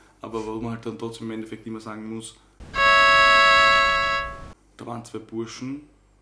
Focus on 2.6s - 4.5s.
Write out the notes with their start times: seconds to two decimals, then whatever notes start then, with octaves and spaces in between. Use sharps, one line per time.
2.77 C#5 E5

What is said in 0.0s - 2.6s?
aber wo man halt dann trotzdem im Endeffekt immer sagen muss,